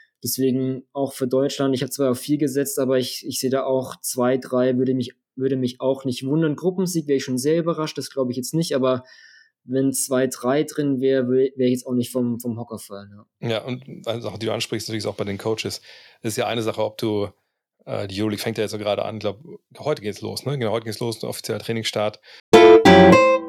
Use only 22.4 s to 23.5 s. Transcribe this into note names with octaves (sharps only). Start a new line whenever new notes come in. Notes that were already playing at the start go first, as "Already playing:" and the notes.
E4 F4 A4
F#2 F3 F#3 E4 G4
C5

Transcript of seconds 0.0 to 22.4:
Deswegen auch für Deutschland, ich habe zwar auf vier gesetzt, aber ich, ich sehe da auch zwei, drei, würde mich, würde mich auch nicht wundern. Gruppensieg wäre ich schon sehr überrascht, das glaube ich jetzt nicht, aber wenn zwei, drei drin wäre, wäre ich jetzt auch nicht vom, vom Hocker fallen. Ja. ja, und Sache, die du ansprichst, natürlich auch bei den Coaches, ist ja eine Sache, ob du äh, die Euroleague fängt ja jetzt so gerade an, glaube, heute geht's los, ne? Genau, heute geht's los, offizieller Trainingsstart.